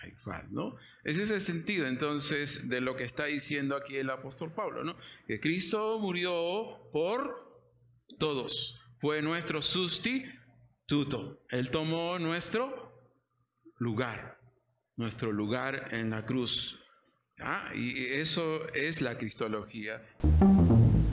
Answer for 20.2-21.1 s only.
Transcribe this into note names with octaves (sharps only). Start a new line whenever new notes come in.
D#2
G3
F2
A#2
G#1
A1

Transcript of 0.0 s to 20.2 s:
¿No? Ese es el sentido entonces de lo que está diciendo aquí el apóstol Pablo, ¿no? Que Cristo murió por todos, fue nuestro sustituto. Él tomó nuestro lugar, nuestro lugar en la cruz. Y eso es la cristología